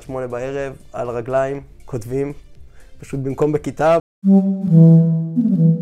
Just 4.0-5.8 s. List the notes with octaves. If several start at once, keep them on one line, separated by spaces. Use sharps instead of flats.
G3
G3
E3
B3
A3
G3
E3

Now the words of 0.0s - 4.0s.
שמונה בערב, על רגליים, כותבים, פשוט במקום בכיתה,